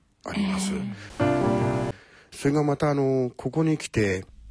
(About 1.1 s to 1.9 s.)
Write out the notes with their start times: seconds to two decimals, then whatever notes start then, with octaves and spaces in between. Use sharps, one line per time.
1.20 C2 D4 F4
1.41 A#2 G3
1.62 C2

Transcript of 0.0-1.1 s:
あります。